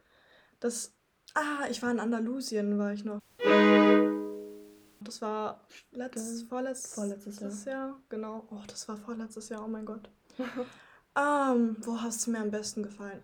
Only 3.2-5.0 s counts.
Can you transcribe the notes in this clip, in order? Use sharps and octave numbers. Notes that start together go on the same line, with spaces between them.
G#3 D#4 G#4 B4